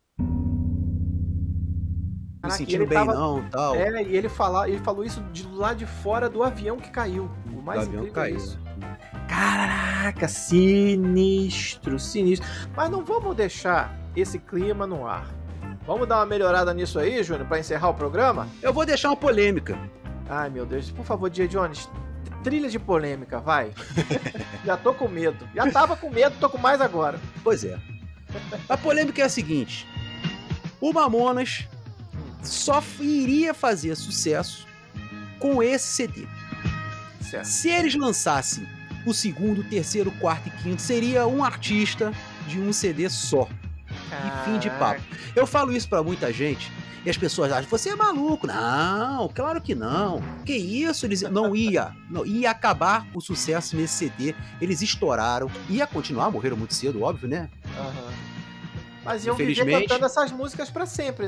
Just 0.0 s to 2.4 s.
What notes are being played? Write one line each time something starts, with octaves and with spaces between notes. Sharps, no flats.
D#1 F#2 B3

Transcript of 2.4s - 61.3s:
me sentindo bem tava... não tal. É, e ele, fala, ele falou isso de lá de fora do avião que caiu. O mais do incrível avião caiu. É isso. Caraca, sinistro, sinistro. Mas não vamos deixar esse clima no ar. Vamos dar uma melhorada nisso aí, Júnior, para encerrar o programa? Eu vou deixar uma polêmica. Ai, meu Deus. Por favor, Dia Jones, trilha de polêmica, vai. Já tô com medo. Já tava com medo, tô com mais agora. Pois é. A polêmica é a seguinte: o Mamonas só iria fazer sucesso com esse CD. Certo. Se eles lançassem o segundo, terceiro, quarto e quinto, seria um artista de um CD só. Caraca. E fim de papo. Eu falo isso para muita gente e as pessoas acham, você é maluco. Não, claro que não. Que isso? Eles não ia. Não, ia acabar o sucesso nesse CD. Eles estouraram. Ia continuar, morreram muito cedo, óbvio, né? Uhum. Mas iam viver cantando essas músicas para sempre,